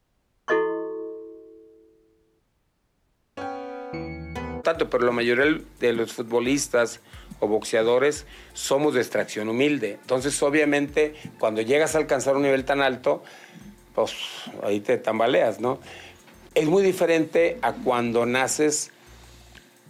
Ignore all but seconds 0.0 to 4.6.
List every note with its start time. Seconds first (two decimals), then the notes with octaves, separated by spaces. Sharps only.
0.48 E4 F#4 A4 D#5 C6 C#6
3.37 B3 C#4 G5
3.93 D#2 E3 C#7
4.35 C2 B3 B4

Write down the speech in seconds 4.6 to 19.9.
tanto, pero la mayoría de los futbolistas o boxeadores somos de extracción humilde. Entonces, obviamente, cuando llegas a alcanzar un nivel tan alto, pues ahí te tambaleas, ¿no? Es muy diferente a cuando naces